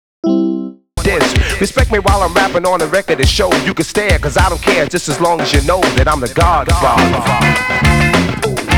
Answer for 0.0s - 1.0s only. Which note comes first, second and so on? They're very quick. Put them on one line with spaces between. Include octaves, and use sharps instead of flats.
E4 G3 C4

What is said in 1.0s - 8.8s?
dissed. Respect me while I'm rapping on the record and show. You can stare, cause I don't care, just as long as you know that I'm the godfather.